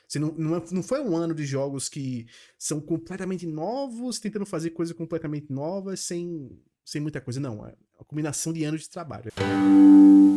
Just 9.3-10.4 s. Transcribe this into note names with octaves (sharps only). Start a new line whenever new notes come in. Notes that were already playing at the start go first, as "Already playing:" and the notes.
G2 B3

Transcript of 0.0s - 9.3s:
Assim, não, não, é, não, foi um ano de jogos que são completamente novos, tentando fazer coisas completamente novas, sem, sem muita coisa. Não, é uma combinação de anos de trabalho.